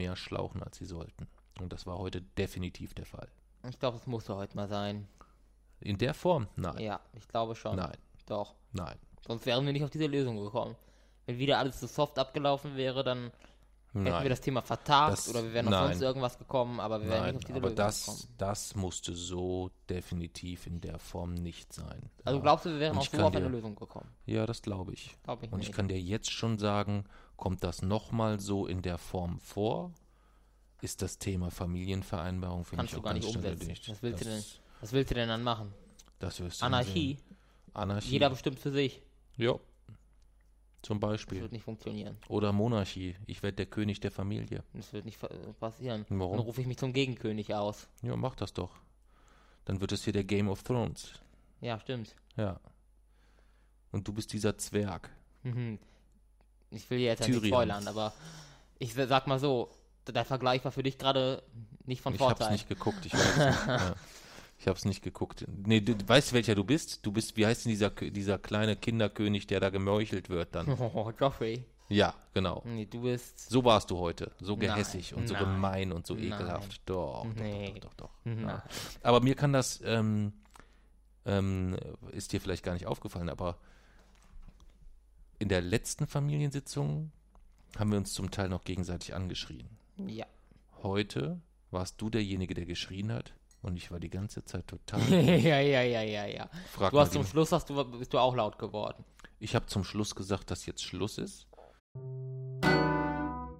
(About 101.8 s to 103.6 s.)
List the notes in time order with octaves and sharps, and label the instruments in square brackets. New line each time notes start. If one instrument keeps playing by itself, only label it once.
[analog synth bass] C3
[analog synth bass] C2 [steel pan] D#3 F#3 [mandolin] B3 A#5 F#6 [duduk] D4